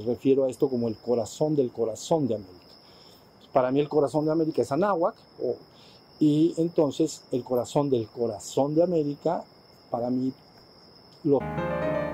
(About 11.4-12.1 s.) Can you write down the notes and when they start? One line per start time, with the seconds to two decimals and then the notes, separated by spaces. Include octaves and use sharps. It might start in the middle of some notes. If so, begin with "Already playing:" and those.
Already playing: D#2 D3 G#3
11.57 F3 C5
11.70 D5
11.82 D3 D#4 D#5
11.94 D5